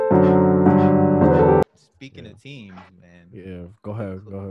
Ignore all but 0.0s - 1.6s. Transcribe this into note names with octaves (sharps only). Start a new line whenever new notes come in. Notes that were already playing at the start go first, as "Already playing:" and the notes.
Already playing: A4 C5
F#2 D3 F#3
G2 D3 F#3
E2 D3 F#3 C5
B4
A4
G4